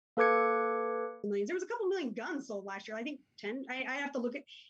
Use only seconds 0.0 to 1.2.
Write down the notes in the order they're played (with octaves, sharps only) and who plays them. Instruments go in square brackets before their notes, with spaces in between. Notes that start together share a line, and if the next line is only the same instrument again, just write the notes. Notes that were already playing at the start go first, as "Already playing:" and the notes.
[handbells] A#3 A4 B4 D6 G#6 C#7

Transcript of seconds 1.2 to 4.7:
of millions. There was a couple million guns sold last year. I think ten. I, I have to look at